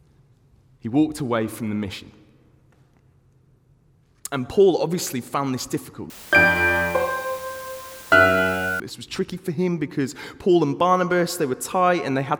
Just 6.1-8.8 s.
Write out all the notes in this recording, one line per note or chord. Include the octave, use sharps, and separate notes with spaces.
F2 D5 G6 D7
C5
F#2 E5 F6 F#6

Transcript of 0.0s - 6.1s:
He walked away from the mission. And Paul obviously found this difficult.